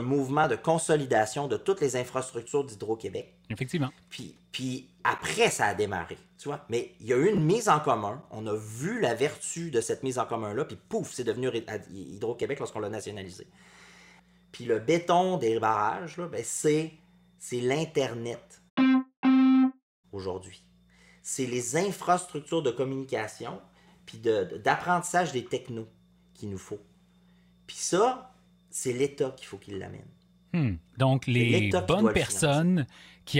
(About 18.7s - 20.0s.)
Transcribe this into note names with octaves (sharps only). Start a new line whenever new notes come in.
C4
C4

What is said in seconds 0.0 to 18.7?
mouvement de consolidation de toutes les infrastructures d'Hydro-Québec. Effectivement. Puis, puis après, ça a démarré, tu vois. Mais il y a eu une mise en commun. On a vu la vertu de cette mise en commun-là, puis pouf, c'est devenu Hydro-Québec lorsqu'on l'a nationalisé. Puis le béton des barrages, là, ben c'est, c'est l'Internet